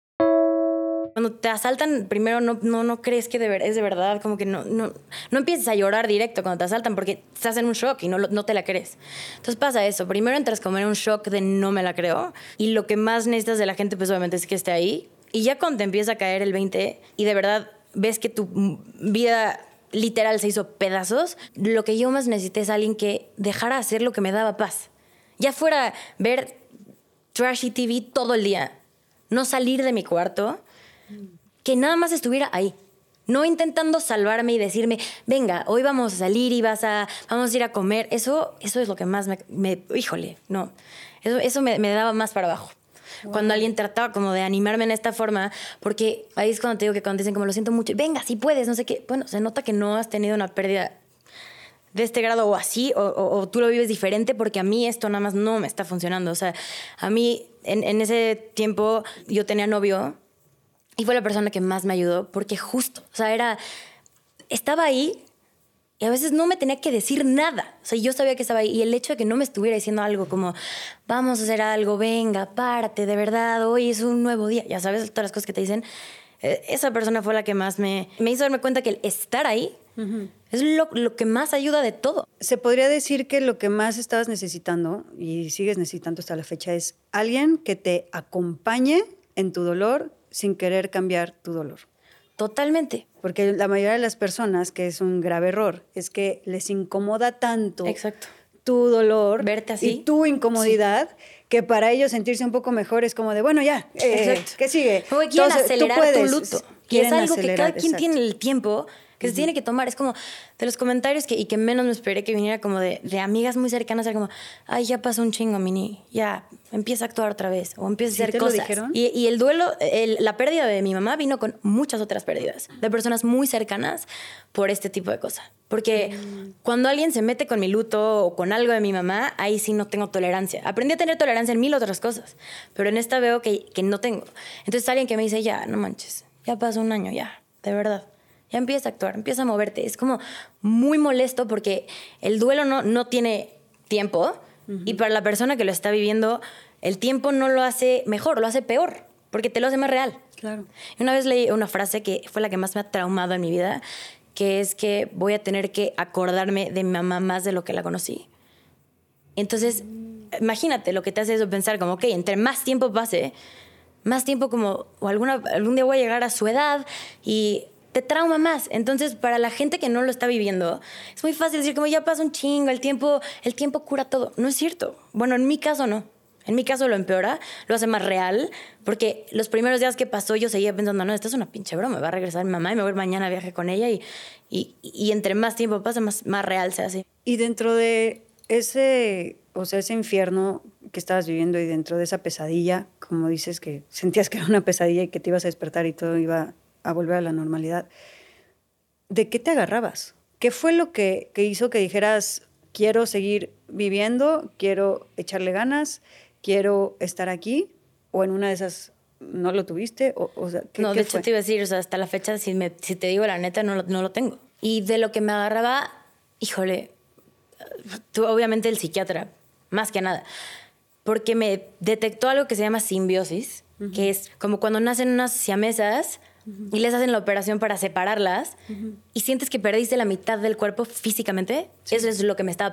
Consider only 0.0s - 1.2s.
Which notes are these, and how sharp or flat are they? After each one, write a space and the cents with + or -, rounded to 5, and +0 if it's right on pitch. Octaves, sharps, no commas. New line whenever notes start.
E4 -10 C#5 +0 E5 +0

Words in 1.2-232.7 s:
cuando te asaltan, primero no, no, no crees que de es de verdad, como que no, no, no empieces a llorar directo cuando te asaltan porque estás en un shock y no, no te la crees. Entonces pasa eso, primero entras como en un shock de no me la creo y lo que más necesitas de la gente pues obviamente es que esté ahí y ya cuando te empieza a caer el 20 y de verdad ves que tu vida literal se hizo pedazos, lo que yo más necesité es alguien que dejara hacer lo que me daba paz. Ya fuera ver trashy TV todo el día, no salir de mi cuarto, que nada más estuviera ahí. No intentando salvarme y decirme, venga, hoy vamos a salir y vas a, vamos a ir a comer. Eso, eso es lo que más me, híjole, no. Eso, eso me, me daba más para abajo. Cuando alguien trataba como de animarme en esta forma, porque ahí es cuando te digo que cuando dicen como lo siento mucho, venga, si puedes, no sé qué, bueno, se nota que no has tenido una pérdida de este grado o así, o, tú lo vives diferente, porque a mí esto nada más no me está funcionando. O sea, a mí en, en ese tiempo yo tenía novio y fue la persona que más me ayudó, porque justo, o sea, era, estaba ahí y a veces no me tenía que decir nada. O sea, yo sabía que estaba ahí. Y el hecho de que no me estuviera diciendo algo como, vamos a hacer algo, venga, párate, de verdad, hoy es un nuevo día. Ya sabes, todas las cosas que te dicen. Eh, esa persona fue la que más me, me hizo darme cuenta que el estar ahí es lo, lo, que más ayuda de todo. Se podría decir que lo que más estabas necesitando y sigues necesitando hasta la fecha es alguien que te acompañe en tu dolor sin querer cambiar tu dolor. Totalmente. Porque la mayoría de las personas, que es un grave error, es que les incomoda tanto Exacto. tu dolor Verte así. y tu incomodidad que para ellos sentirse un poco mejor es como de, bueno, ya, eh, ¿qué sigue? quieren acelerar tu luto. Y es algo que cada quien tiene el tiempo que se tiene que tomar. Es como de los comentarios que, y que menos me esperé que viniera como de, de amigas muy cercanas, era como, ay, ya pasó un chingo, Mini, ya, empieza a actuar otra vez o empieza a hacer cosas. dijeron? Y, y, el duelo, la pérdida de mi mamá vino con muchas otras pérdidas de personas muy cercanas por este tipo de cosas. Porque mm. cuando alguien se mete con mi luto o con algo de mi mamá, ahí sí no tengo tolerancia. Aprendí a tener tolerancia en mil otras cosas, pero en esta veo que, que no tengo. Entonces alguien que me dice, ya, no manches, ya pasó un año, ya, de verdad ya empieza a actuar, empieza a moverte. Es como muy molesto porque el duelo no, no tiene tiempo y para la persona que lo está viviendo, el tiempo no lo hace mejor, lo hace peor, porque te lo hace más real. Claro. Una vez leí una frase que fue la que más me ha traumado en mi vida, que es que voy a tener que acordarme de mi mamá más de lo que la conocí. Entonces, imagínate lo que te hace eso pensar como, ok, entre más tiempo pase, más tiempo como, o alguna, algún día voy a llegar a su edad y te trauma más. Entonces, para la gente que no lo está viviendo, es muy fácil decir como ya pasa un chingo, el tiempo, el tiempo cura todo. No es cierto. Bueno, en mi caso no. En mi caso lo empeora, lo hace más real, porque los primeros días que pasó yo seguía pensando, no, esta es una pinche broma, va a regresar mi mamá y me voy mañana a viaje con ella y, y, entre más tiempo pasa, más, más real se hace. Y dentro de ese, o sea, ese infierno que estabas viviendo y dentro de esa pesadilla, como dices que sentías que era una pesadilla y que te ibas a despertar y todo iba a volver a la normalidad, ¿de qué te agarrabas? ¿Qué fue lo que, hizo que dijeras, quiero seguir viviendo, quiero echarle ganas, quiero estar aquí? ¿O en una de esas no lo tuviste? O, no, de hecho te iba a decir, hasta la fecha, si, me, si te digo la neta, no lo, no lo tengo. Y de lo que me agarraba, híjole, tú, obviamente el psiquiatra, más que nada, porque me detectó algo que se llama simbiosis, que es como cuando nacen unas siamesas y les hacen la operación para separarlas y sientes que perdiste la mitad del cuerpo físicamente, eso es lo que me estaba